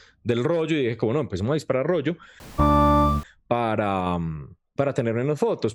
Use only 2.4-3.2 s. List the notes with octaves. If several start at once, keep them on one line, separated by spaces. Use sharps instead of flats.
D2 D4 D6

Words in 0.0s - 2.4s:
del rollo y dije, como no, empecemos a disparar rollo